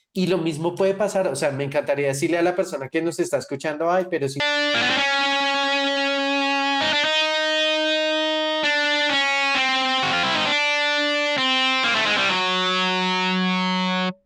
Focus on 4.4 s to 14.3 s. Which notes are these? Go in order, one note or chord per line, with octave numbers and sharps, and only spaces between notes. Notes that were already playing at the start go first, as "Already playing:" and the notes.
Already playing: D4
A#3
B3
C4
C#4
D#4
D4
D#4
D4
C#4
C4
F#4
F4
E4
D#4
D4
C4
A#3
A3
G#3
G3
F#3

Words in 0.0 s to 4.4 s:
y lo mismo puede pasar. O sea, me encantaría decirle a la persona que nos está escuchando, ay, pero si